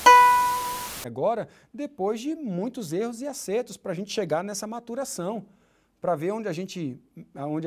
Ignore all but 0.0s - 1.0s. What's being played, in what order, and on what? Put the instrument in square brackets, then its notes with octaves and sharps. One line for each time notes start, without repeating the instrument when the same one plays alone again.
[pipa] B4